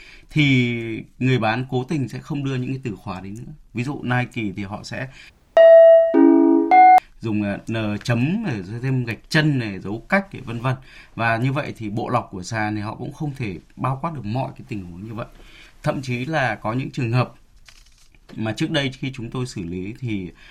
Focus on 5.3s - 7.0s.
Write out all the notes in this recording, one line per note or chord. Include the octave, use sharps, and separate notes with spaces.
E5
C#4 E4 G#4
F#5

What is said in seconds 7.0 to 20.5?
dùng ờ, n chấm để thêm gạch chân này, dấu cách để vân vân. Và như vậy thì bộ lọc của sàn thì họ cũng không thể bao quát được mọi cái tình huống như vậy. Thậm chí là có những trường hợp mà trước đây khi chúng tôi xử lý thì